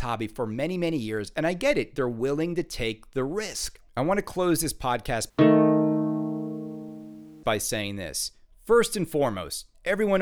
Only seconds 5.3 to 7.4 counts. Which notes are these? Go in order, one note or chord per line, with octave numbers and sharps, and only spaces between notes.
D#3 A3